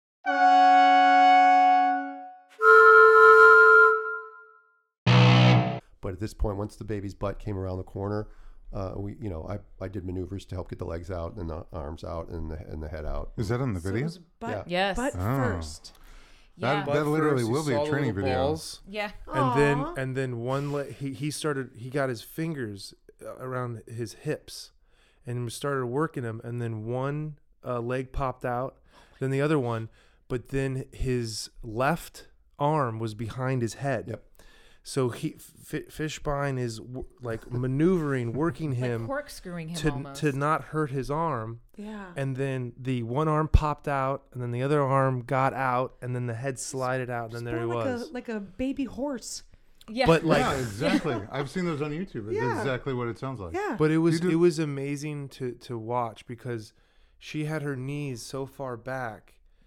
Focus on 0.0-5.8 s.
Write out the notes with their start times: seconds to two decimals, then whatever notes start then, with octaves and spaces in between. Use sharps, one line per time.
0.26 C#4 F#5
2.61 A4 C6 E6 F6
5.07 B1